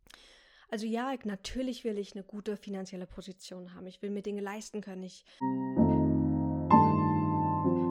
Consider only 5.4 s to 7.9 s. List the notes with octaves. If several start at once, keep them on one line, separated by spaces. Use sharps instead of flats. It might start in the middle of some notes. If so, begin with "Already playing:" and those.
Already playing: C3 G3 C4 A#5
F2 D#3 A3 D#4
G2 D#3 A3 D#4 A5 C6
F3 C4